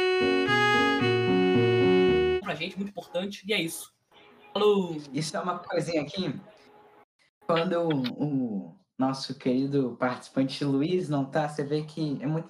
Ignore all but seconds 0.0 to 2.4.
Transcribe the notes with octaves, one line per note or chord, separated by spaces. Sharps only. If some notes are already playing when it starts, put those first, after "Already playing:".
Already playing: F#4
A#3 C#4
B2 G#4
A#3 C#4
A#2 F#4
F#3 C#4
A#2
F#3 C#4
D#2